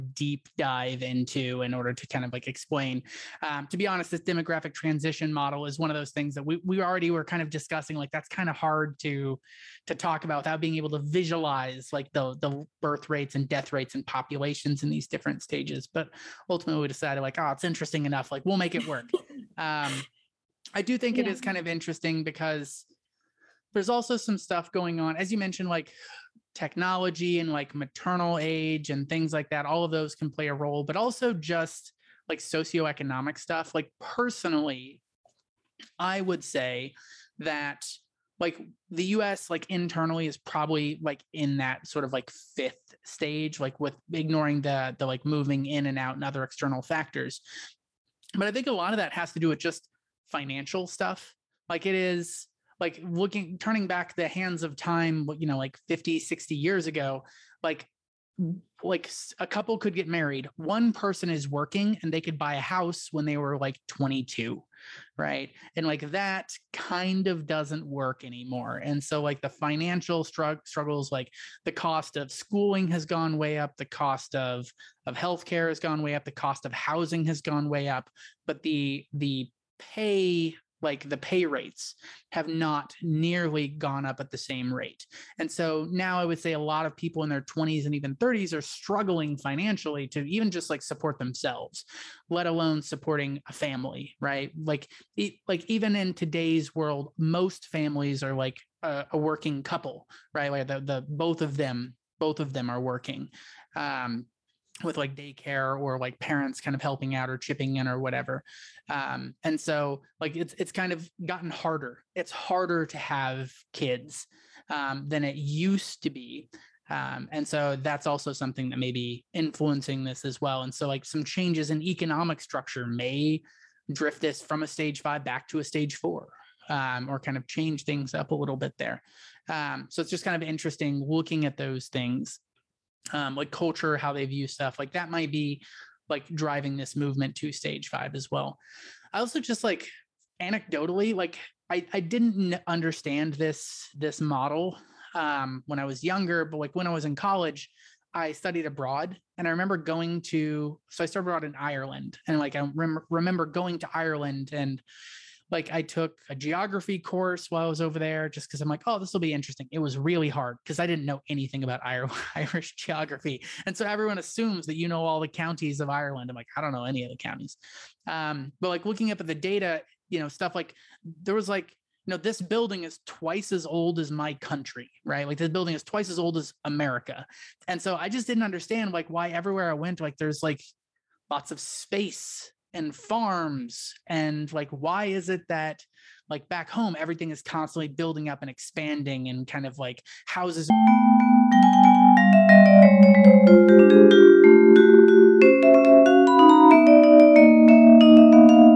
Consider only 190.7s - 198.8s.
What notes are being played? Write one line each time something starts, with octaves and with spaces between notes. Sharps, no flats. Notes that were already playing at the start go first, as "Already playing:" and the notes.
Already playing: A3 G5
B3
B3
G3 G5
G#5
G5
B3 G#5
G5
G3 F5
E5
G3 D#5
D5
G#3 C#5
C#5
G#3
C5
F4 C5
G4
D4
G#4
F4 G4
A3
F#4 G4
F#4
C#4 C5
E5
C#4
E5
F#4 F5
B5
D#4
A#5
B3 E5
D5
D#4 D5
D5
A#3 D#5
A#3 E5
D#4 D#5
E5
B3 F5
F5